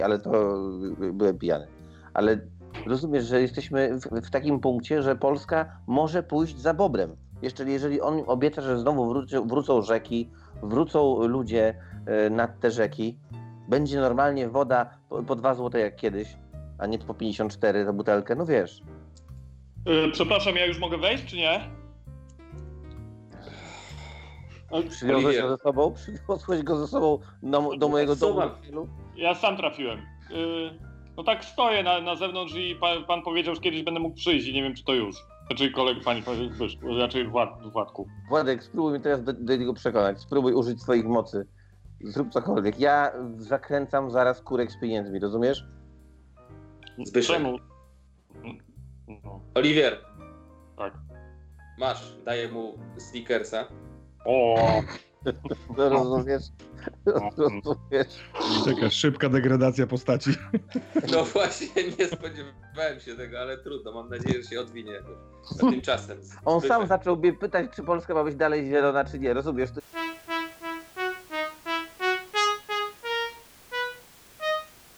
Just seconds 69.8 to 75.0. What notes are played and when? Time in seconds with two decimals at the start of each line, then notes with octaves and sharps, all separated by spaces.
69.95 E4
70.29 E4
70.63 E4
70.98 F#4
71.32 D#4
71.66 E4
72.01 F#4
72.35 G#4
72.69 G#4
73.04 A#4
73.72 B4
74.41 D#5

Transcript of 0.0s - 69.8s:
ale to y, byłem pijany. Ale rozumiesz, że jesteśmy w, w takim punkcie, że Polska może pójść za Bobrem. Jeszcze jeżeli on obieca, że znowu wrócą, rzeki, wrócą ludzie e, nad te rzeki, będzie normalnie woda po, po 2 zł jak kiedyś, a nie po 54 za butelkę, no wiesz. Yy, przepraszam, ja już mogę wejść, czy nie? Przywiozłeś Oliwier. go ze sobą? Przywiozłeś go ze sobą do, do mojego domu? na? Ja sam trafiłem. Yy, no tak stoję na, na zewnątrz i pan, pan powiedział, że kiedyś będę mógł przyjść i nie wiem, czy to już. Znaczy kolega, pani powiedział, raczej Wład, Władku. Władek, spróbuj mnie teraz do, do niego przekonać. Spróbuj użyć swoich mocy. Zrób cokolwiek. Ja zakręcam zaraz kurek z pieniędzmi, rozumiesz? Zbyszek. Czemu? No, Oliwier, tak. masz, daję mu sneakersa. O, No, rozumiesz? rozumiesz? Taka szybka degradacja postaci. No właśnie, nie spodziewałem się tego, ale trudno. Mam nadzieję, że się odwinie jakoś. A tymczasem. On sam zaczął mnie pytać, czy Polska ma być dalej zielona, czy nie. Rozumiesz?